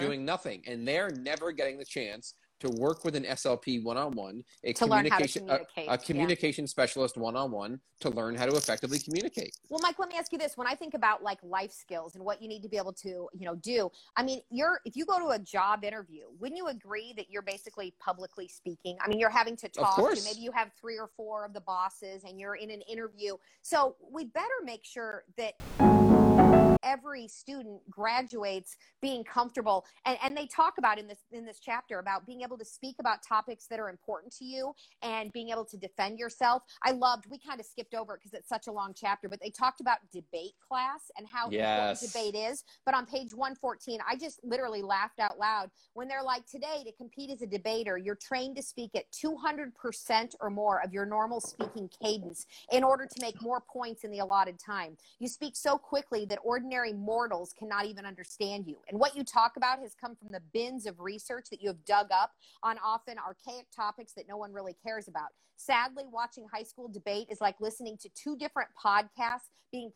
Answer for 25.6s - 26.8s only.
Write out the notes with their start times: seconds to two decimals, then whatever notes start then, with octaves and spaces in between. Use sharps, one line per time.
25.79 G#1 G#2 F#3 A3 G#5
26.09 G#1 G#2 F#3 A3
26.38 G#1 G#2 F#3 A3 F#5
26.53 E5